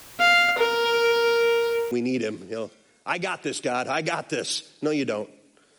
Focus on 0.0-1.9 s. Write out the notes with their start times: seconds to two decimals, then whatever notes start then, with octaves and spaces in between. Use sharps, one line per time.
0.19 F5
0.58 A#4